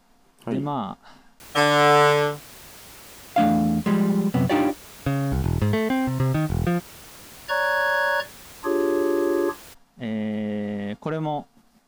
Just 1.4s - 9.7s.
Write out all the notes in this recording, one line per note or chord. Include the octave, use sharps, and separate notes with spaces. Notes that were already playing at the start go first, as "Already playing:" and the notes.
D3
E2 A3 D4 F5
F3 G3 G#3
F#2 C3 B3
D4 D#4 F4 G4 C#5 D5
C#3
C2
E1
G#2
A3
C4
C3
C3
D#3
E1
F3
C#5 D5 A#5 C#6 F#6 G#6
D4 F4 G4 G#4 C#5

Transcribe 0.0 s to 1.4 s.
はい、でまあ